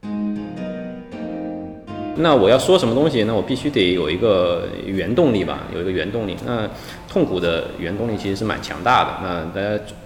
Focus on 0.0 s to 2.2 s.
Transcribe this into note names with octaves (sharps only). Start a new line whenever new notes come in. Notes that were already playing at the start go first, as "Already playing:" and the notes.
G#3 D#4 F#4
C3 D#3 F3
F#3 B3 G4 A#4 D#5
F2 A3 A#3 C4 D#4 G4
D#3 A3 D#4 F4